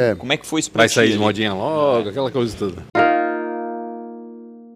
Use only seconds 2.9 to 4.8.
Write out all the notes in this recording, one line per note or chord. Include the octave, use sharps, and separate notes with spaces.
A#3 D#4 F4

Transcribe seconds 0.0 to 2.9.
É. Como é que foi isso pra Vai sair de modinha logo, aquela coisa toda.